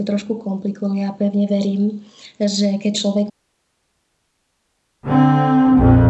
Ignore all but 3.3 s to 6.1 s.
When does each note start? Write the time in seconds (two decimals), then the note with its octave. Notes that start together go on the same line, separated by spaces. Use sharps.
5.06 D3 C4
5.76 A#1 F2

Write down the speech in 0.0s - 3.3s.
to trošku komplikuje. Ja pevne verím, že keď človek